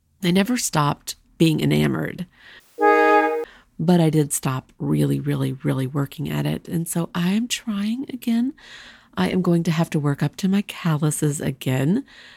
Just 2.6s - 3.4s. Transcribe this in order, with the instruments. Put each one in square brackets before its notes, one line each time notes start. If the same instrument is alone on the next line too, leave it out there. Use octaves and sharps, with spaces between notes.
[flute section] D#4 G#4 [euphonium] A#4